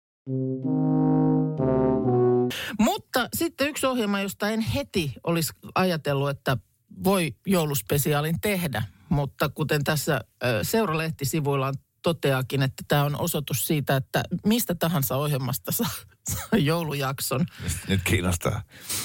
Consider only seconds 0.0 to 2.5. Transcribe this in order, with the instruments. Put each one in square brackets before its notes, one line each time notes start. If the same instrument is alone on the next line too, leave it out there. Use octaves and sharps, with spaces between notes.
[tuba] C3
[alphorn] D#3 [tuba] C4
[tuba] D2 [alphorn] C3
[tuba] B2 [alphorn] F#4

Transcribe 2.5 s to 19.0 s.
Mutta sitten yksi ohjelma, josta en heti olisi ajatellut, että voi jouluspesiaalin tehdä. Mutta kuten tässä ö, Seuralehtisivuillaan toteakin, että tämä on osoitus siitä, että mistä tahansa ohjelmasta saa, saa joulujakson. Nyt kiinnostaa.